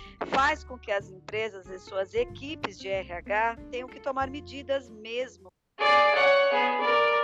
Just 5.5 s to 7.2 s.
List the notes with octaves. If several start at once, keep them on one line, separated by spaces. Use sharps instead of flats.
G#4 D5
C#5 F#5
B3 G#4
A#4 D5